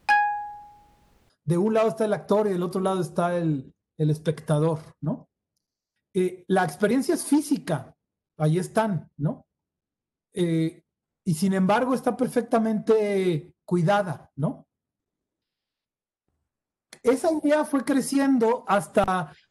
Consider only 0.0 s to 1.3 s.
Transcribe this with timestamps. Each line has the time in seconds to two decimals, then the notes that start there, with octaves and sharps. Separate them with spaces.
0.09 G#5 G#6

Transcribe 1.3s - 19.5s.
De un lado está el actor y del otro lado está el, el espectador, ¿no? Eh, la experiencia es física, ahí están, ¿no? Eh, y sin embargo está perfectamente cuidada, ¿no? Esa idea fue creciendo hasta